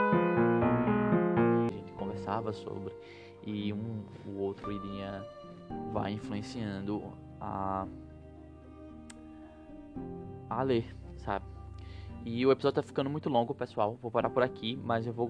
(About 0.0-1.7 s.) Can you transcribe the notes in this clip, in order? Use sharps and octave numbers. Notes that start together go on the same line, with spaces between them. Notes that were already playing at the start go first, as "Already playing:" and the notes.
Already playing: G#3 B4
F3
A#2
B1
G#3
F3
A#2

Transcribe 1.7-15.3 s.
a gente conversava sobre e um o outro iria vai influenciando a a ler, sabe? E o episódio tá ficando muito longo, pessoal. Vou parar por aqui, mas eu vou